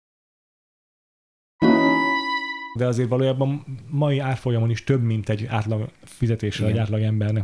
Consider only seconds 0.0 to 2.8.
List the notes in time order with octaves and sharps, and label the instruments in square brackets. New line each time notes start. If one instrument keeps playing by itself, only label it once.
[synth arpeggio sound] E3 A#3 F#4 [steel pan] C#4 D#4 E4 [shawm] B5
[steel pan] C#4